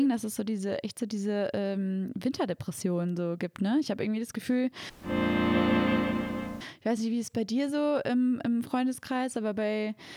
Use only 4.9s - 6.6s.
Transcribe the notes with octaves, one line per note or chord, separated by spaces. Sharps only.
F2 A#2 G#3 C4 D4 C5